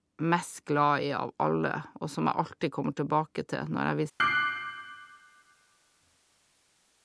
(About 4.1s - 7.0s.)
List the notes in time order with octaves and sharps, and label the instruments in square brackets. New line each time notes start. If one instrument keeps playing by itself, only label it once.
[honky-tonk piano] D6 F#6 G6 C7